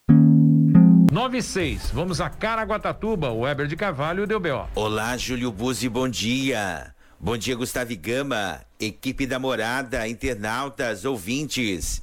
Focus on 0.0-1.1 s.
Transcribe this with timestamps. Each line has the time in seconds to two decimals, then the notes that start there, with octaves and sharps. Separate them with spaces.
0.09 D#3 A#3 C#4
0.75 F3 G#3 C4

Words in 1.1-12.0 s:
9 e 6. Vamos a Caraguatatuba, o Weber de Carvalho e o DBO. Olá, Júlio Buzzi, bom dia. Bom dia, Gustavo Gama, equipe da morada, internautas, ouvintes.